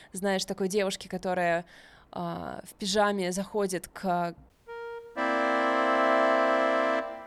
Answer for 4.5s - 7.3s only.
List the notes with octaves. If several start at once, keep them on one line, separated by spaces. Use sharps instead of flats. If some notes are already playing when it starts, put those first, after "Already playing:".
A#4
A#3 C4 E4 C5 D5 E5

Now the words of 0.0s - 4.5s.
знаешь, такой девушки, которая э, в пижаме заходит к